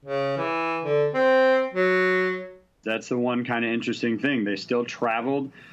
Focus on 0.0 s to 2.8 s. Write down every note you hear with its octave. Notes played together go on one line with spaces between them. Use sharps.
C#3
E3
D3
C4
F#3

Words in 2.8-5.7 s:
That's the one kind of interesting thing. They still traveled.